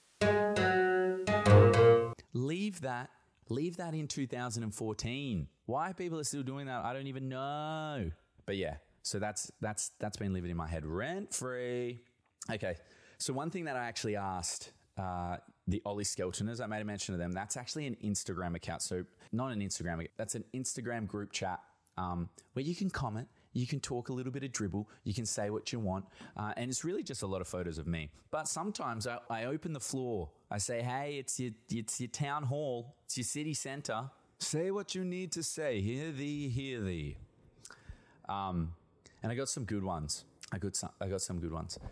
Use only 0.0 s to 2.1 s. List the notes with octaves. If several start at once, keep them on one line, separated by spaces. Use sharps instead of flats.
G#3
F#3
G#3
G#2
A#2
A#2